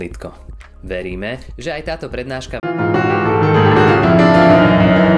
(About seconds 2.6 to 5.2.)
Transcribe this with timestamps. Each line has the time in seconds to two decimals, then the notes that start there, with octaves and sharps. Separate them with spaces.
2.63 E3 F4
2.79 G#2 F4
2.94 G#2 F#4
3.10 E3 G4
3.25 G#2 A4
3.41 D#3 A4
3.54 G#2 G#4
3.65 G4
3.71 G#2
3.76 F#4
3.87 C#3 F4
4.03 F2 E4
4.18 C#3 D4
4.34 E3 F4
4.42 E4
4.49 F#2 D#4
4.64 F#2
4.80 F#2
4.95 E3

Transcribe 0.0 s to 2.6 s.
plitko. Veríme, že aj táto prednáška